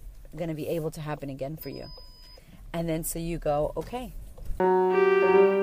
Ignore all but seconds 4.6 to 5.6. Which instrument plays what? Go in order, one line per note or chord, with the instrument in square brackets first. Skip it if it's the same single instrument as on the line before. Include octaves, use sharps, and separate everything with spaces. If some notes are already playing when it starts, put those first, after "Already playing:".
Already playing: [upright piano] F#3
[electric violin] G4
[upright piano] F#3
G3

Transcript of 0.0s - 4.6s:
going to be able to happen again for you. And then so you go, okay,